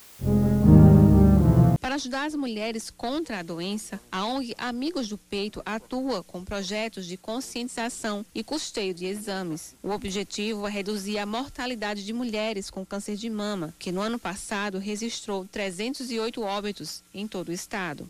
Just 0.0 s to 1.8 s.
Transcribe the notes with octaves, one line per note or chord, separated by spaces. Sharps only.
F1 G#3
G#1 D#2 D#3 G3 G#3
D2 G3
B1 C3 E3 F3